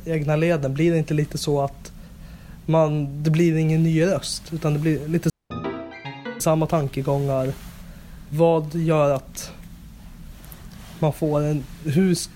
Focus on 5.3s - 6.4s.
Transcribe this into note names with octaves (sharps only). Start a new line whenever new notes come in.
A1 E2 A#2 D#6 A6
C4 E4 G4 A#4 E5 A#5
G5 B6 C7 D7
C#3 G#5 A#5 A#6 C7
A#3 B4 F#6 B6